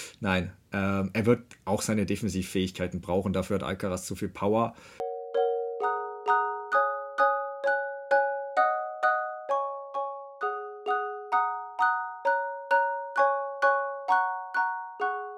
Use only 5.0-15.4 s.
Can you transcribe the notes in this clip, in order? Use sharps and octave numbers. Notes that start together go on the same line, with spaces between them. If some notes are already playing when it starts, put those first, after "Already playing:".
Already playing: A#4 C#5 F#5
A#4 C#5 F#5
G#4 F#5 A#5 D#6 F#6
G#4 F#5 A#5 D#6 F#6
C#5 G#5 D#6 F#6
C#5 G#5 D#6 F#6
C#5 G#5 F#6
C#5 G#5 F#6
D#5 F#5 D#6 F#6
D#5 F#5 D#6 F#6
C#5 G#5 C#6
C#5 G#5 C#6
G#4 F#5 D#6 F#6
G#4 F#5 D#6 F#6
F#5 A#5 D#6 F#6
F#5 A#5 D#6 F#6
C#5 A#5 F#6
C#5 A#5 F#6
C#5 G#5 C#6 F#6
C#5 G#5 C#6 F#6
F#5 A#5 C#6 F#6
F#5 A#5 C#6 F#6
G#4 F#5 C#6 F#6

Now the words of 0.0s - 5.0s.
Nein, ähm, er wird auch seine Defensivfähigkeiten brauchen. Dafür hat Alcaraz zu viel Power,